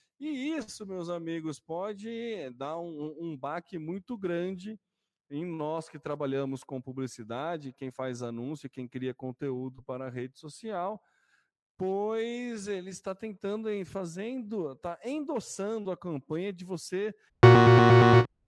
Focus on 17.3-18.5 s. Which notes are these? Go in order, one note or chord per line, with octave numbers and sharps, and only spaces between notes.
A#2 F#4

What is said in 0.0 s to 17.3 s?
E isso, meus amigos, pode dar um, um baque muito grande em nós que trabalhamos com publicidade, quem faz anúncio, quem cria conteúdo para a rede social, pois ele está tentando, fazendo, está endossando a campanha de você